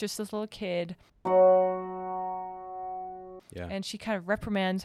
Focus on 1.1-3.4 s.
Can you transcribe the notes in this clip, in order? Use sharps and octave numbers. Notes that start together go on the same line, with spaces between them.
F#3 F#4